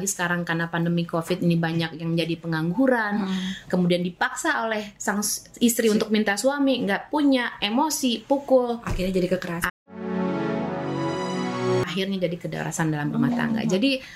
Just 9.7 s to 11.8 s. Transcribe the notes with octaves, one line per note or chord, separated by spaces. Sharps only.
F#2 F#3 A3 C#4
C#3 E3 A3 C#4
F#2 F#3 B3
C#3 E3 C#4 B5
F#2 F#3 B3
B2 F#3 C#4 C#6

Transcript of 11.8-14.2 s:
akhirnya jadi kekerasan dalam rumah tangga jadi